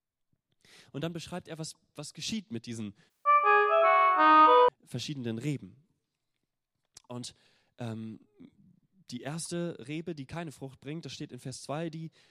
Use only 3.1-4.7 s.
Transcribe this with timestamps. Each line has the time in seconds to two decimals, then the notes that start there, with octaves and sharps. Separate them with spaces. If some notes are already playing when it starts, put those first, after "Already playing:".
3.26 D5
3.45 G#4
3.71 E5
3.83 F#4
4.18 D#4
4.47 B4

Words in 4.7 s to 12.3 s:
verschiedenen Reben. Und ähm, die erste Rebe, die keine Frucht bringt, das steht in Vers 2, die